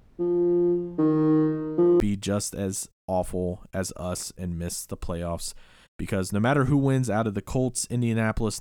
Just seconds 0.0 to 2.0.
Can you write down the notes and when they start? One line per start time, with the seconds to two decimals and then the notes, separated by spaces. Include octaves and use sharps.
0.19 F3
0.98 D#3
1.78 F3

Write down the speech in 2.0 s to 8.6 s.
be just as awful as us and miss the playoffs because no matter who wins out of the Colts, Indianapolis